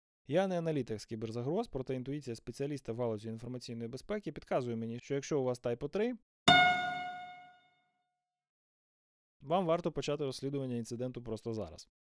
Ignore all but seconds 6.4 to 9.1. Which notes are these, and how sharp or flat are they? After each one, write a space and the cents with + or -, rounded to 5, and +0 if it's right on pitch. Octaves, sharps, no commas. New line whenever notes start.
F#5 -40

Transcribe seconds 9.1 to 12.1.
вам варто почати розслідування інциденту просто зараз.